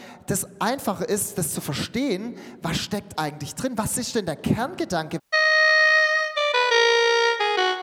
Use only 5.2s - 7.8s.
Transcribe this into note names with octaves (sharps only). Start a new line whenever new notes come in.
D#5
D5
B4
A#4
G#4
F#4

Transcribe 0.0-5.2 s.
das Einfache ist, das zu verstehen, was steckt eigentlich drin, was ist denn der Kerngedanke,